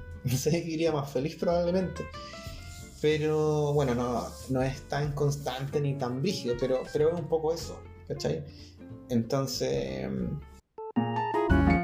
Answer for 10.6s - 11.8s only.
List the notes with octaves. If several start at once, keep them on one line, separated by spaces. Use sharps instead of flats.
A4
A#2 G#4 A#5
A5
E4 F4 G#4 A#5
G#1 D#2 G3 C#4 F#6
G#2 F3 G#3 C#7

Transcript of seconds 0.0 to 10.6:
iría más feliz probablemente. Pero bueno, no, no es tan constante ni tan rígido, pero, pero es un poco eso, ¿cachai? Entonces,